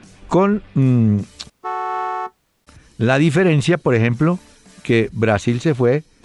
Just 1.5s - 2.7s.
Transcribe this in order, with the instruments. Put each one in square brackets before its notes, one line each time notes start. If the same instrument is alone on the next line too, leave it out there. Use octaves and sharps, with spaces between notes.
[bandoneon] F#4 A4